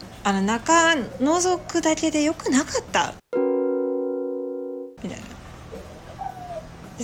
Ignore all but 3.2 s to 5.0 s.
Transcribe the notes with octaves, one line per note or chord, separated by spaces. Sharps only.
C#4 F#4 A#4 B4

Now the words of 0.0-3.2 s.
あの中覗くだけでよくなかった？